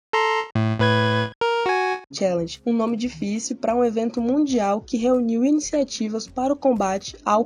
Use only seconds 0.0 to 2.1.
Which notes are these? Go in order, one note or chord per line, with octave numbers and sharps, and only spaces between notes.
A4 A#5 C6
A2
A2 B4 G#6
A#4
F#4 G#5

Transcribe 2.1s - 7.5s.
Challenge, um nome difícil para um evento mundial que reuniu iniciativas para o combate ao